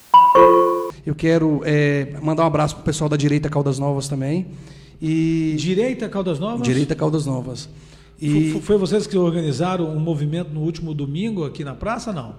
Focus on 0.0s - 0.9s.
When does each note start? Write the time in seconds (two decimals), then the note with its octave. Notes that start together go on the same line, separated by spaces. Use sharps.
0.14 B5
0.35 F4 A4 C5 C#6